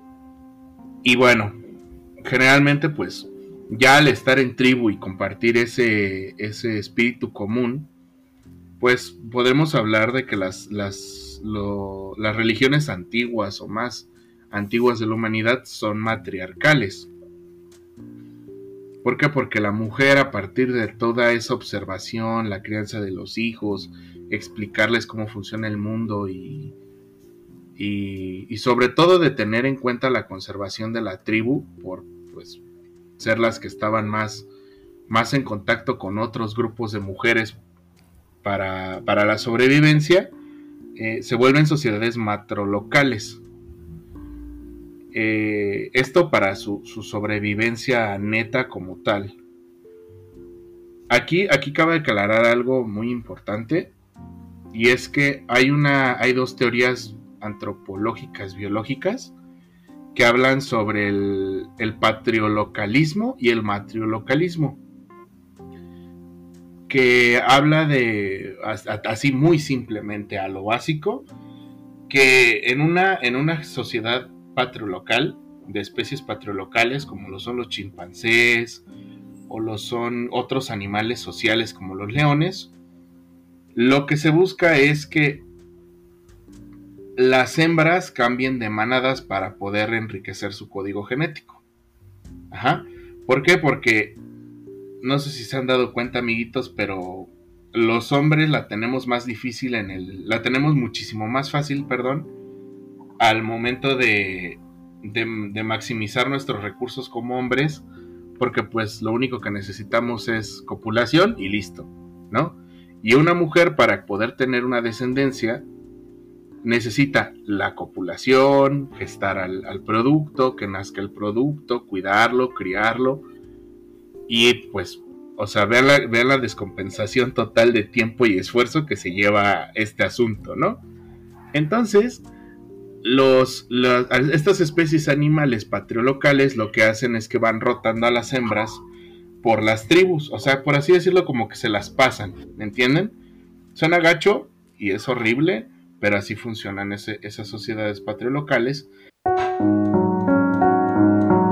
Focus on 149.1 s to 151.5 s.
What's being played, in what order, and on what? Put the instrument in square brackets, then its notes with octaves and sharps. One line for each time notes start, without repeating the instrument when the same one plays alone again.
[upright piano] F#4
G#2
F#3
C#4
F#4
G#2
F#3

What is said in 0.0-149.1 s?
Y bueno, generalmente pues ya al estar en tribu y compartir ese, ese espíritu común, pues podemos hablar de que las, las, las religiones antiguas o más antiguas de la humanidad son matriarcales. ¿Por qué? Porque la mujer a partir de toda esa observación, la crianza de los hijos, explicarles cómo funciona el mundo y, y, sobre todo de tener en cuenta la conservación de la tribu por pues ser las que estaban más, más en contacto con otros grupos de mujeres para, la sobrevivencia, eh, se vuelven sociedades matrolocales. Eh, esto para su, sobrevivencia neta como tal. Aquí, aquí cabe aclarar algo muy importante y es que hay, una, hay dos teorías antropológicas biológicas que hablan sobre el, el patriolocalismo y el matriolocalismo que habla de así muy simplemente a lo básico que en una, en una sociedad patriolocal, de especies patriolocales como lo son los chimpancés o lo son otros animales sociales como los leones, lo que se busca es que las hembras cambien de manadas para poder enriquecer su código genético. Ajá. ¿Por qué? Porque no sé si se han dado cuenta, amiguitos, pero los hombres la tenemos más difícil en el. La tenemos muchísimo más fácil, perdón, al momento de, de, maximizar nuestros recursos como hombres, porque pues lo único que necesitamos es copulación y listo, ¿no? Y una mujer para poder tener una descendencia necesita la copulación, gestar al, producto, que nazca el producto, cuidarlo, criarlo y pues, o sea, la, vean la descompensación total de tiempo y esfuerzo que se lleva este asunto, ¿no? Entonces, los, estas especies animales patriolocales lo que hacen es que van rotando a las hembras por las tribus, o sea, por así decirlo, como que se las pasan, ¿me entienden? Suena gacho y es horrible, pero así funcionan esas sociedades patriolocales.